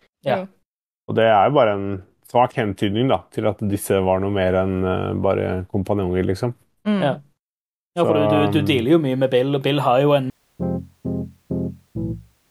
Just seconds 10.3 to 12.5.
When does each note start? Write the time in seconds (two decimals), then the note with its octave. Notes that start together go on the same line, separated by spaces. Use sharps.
10.60 F2 C3 F3 G#3 C4
11.05 F2 C3 F3 G#3 C4
11.50 F2 C3 F3 G#3 C4
11.95 B1 A2 E3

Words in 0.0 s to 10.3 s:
Ja. Og det er jo bare en svak hentydning da, til at disse var noe mer enn bare kompanjonger, liksom. Mm. Ja. Ja, for du, du, du dealer jo mye med Bill, og Bill har jo en